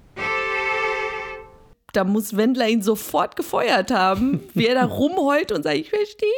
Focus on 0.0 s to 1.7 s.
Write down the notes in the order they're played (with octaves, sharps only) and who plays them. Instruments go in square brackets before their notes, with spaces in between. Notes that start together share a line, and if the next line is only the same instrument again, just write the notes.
[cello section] G4 A4 C5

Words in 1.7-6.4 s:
da muss Wendler ihn sofort gefeuert haben, wie er da rumheult und sagt, ich verstehe